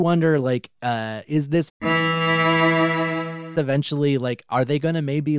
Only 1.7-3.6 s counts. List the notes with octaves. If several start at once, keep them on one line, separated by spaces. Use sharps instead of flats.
E3 E4